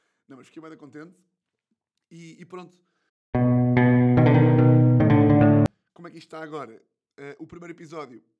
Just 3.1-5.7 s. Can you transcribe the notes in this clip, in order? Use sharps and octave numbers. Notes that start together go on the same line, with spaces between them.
B2
B2
B2 D#3
D3
D#3
B2
A2 D#3
D3
D3
A2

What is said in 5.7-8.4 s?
como é que isto está agora? Uh, o primeiro episódio